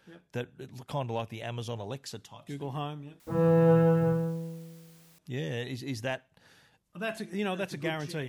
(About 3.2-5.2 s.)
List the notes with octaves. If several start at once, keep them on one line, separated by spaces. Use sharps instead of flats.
E3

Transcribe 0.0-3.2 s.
that kind of like the Amazon Alexa type. Google Home, yeah.